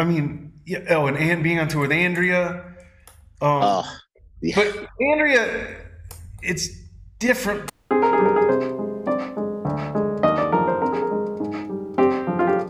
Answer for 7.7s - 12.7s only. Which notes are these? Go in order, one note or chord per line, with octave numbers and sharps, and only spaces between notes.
C4 G#4
A#4
G#4
G3
A#4
G#4
C3 C5
G#3
C4 D5
G#3
D2
G#3
D#2 D#5
D5
F3 A#4
C5
C4 A#4
G#4
A#4
G#3
G#2
G3
C4 G4
F3
F4
G4